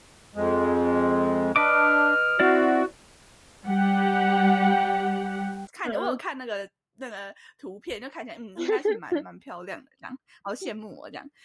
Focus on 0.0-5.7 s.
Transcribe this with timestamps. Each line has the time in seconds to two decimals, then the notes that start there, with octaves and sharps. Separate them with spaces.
0.35 F2 G#3
1.56 D4 B4 D#5 D6 F6
2.40 C4 E4 F#4 D5
3.66 G3 G4 F#5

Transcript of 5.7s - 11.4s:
看我有看那个那个图片，就看起来嗯，应该是蛮 蛮漂亮的，这样好羡慕我这样。